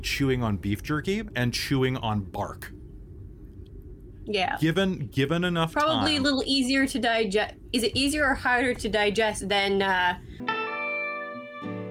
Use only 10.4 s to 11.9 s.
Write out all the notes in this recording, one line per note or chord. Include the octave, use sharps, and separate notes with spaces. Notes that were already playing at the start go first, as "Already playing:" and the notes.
Already playing: B2 G3 B3 E4
A4
D5
A2 F#3 B3 D4